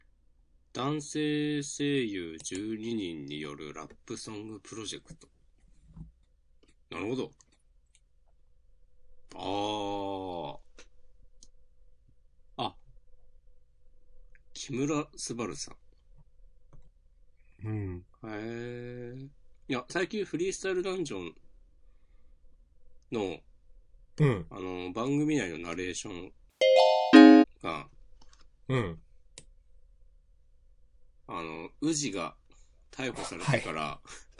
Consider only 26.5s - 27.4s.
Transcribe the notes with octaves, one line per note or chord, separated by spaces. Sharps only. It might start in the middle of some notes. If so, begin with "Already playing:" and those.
C5 D#5
D#5 F5 F#5 A5
C4 D#4 G#4 C#5 F5 G#5